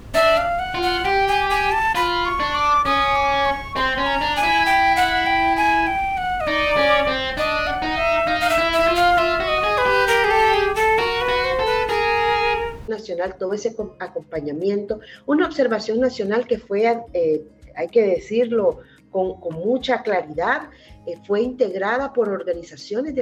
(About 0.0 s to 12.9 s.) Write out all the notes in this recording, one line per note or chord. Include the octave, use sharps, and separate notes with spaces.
D4 E5
F5
F#5
F4
F#5
G4 G5
G#5
G#5
A5
F4 B5
C#6
D4
D6
C#4 D#6
D6
C#6
C4 C6
C#4
A#5
D4
G#5
E4
G5
F#5
G5
G#5
G5
F#5
D#5
D#4 D5
C#4
C4
D4 D#5
F#5
D#4
E5
D#4 F5
F5
E5
E4
E5
E4
F4
F5
F4 E5
F#4
D#5
G#4
B4
G4
A#4
G#4
A4
G#4
A4
F#4 A#4
B4
F#4
C5
A4
B4
G#4 A#4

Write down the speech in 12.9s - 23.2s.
nacional, todo ese acompañamiento, una observación nacional que fue, eh, hay que decirlo, con, mucha claridad, fue integrada por organizaciones de